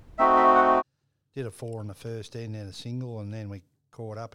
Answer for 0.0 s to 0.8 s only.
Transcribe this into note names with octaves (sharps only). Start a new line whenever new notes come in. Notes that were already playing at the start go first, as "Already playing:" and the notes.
A3 C4 D#4 F#4 E5
E5
F#5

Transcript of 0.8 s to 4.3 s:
did a four in the first end, then a single, and then we caught up